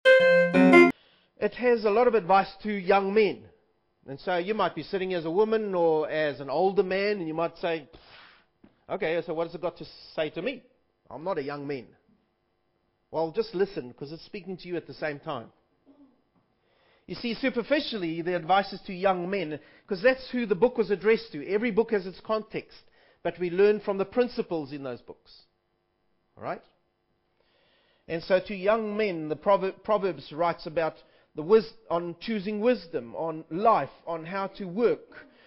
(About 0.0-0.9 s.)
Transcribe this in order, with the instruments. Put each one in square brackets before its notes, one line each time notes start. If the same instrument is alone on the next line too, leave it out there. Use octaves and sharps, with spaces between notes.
[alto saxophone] C5
[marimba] F3 [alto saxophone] C5
[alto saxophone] F#3 [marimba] C4 F#4 G#4
[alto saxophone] F4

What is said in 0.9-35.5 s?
it has a lot of advice to young men. And so you might be sitting as a woman or as an older man, and you might say, Okay, so what has it got to say to me? I'm not a young man. Well, just listen, because it's speaking to you at the same time. You see, superficially, the advice is to young men, because that's who the book was addressed to. Every book has its context, but we learn from the principles in those books. All right? And so to young men, the Proverbs writes about the wis- on choosing wisdom, on life, on how to work,